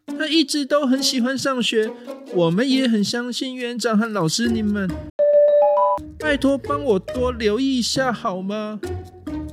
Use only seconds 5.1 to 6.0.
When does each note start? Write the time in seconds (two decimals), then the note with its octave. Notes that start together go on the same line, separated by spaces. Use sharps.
5.19 D5
5.33 D5
5.48 D5
5.62 G#5
5.77 B5